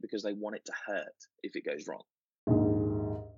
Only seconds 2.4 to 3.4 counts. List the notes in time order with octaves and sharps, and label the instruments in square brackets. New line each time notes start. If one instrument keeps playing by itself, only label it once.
[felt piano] A#1 D#2 G#2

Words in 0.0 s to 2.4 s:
because they want it to hurt if it goes wrong.